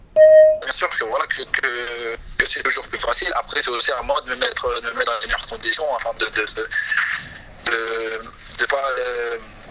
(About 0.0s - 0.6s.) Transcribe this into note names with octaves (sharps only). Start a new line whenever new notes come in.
D#5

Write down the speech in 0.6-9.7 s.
bien sûr que voilà que, que, que c'est toujours plus facile. Après, c'est aussi à moi de me mettre, de me mettre dans les meilleures conditions, afin de de de, de, de pas euh,